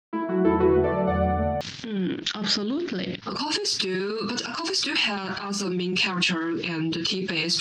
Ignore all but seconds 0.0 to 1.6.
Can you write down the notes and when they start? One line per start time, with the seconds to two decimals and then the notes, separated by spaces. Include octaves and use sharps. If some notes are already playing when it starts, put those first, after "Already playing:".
0.13 A3 E4
0.29 F#3 F#4
0.44 E2 E4 A4
0.60 D3 F#4 B4
0.76 A3
0.84 A4 D5
0.92 F#3
1.07 E2 D5 F#5
1.23 D3
1.39 A3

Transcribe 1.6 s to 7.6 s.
Mm, absolutely. A coffee still, but a coffee still has as a main character and tea base